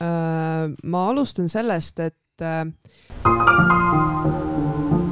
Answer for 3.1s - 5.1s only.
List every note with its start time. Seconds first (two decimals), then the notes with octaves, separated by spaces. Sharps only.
3.25 A#2 C6 D#6
3.40 D#6
3.47 D6 F6
3.58 F3
3.70 C6 D#6
3.92 D#3
4.25 D#2
4.58 D3
4.91 F3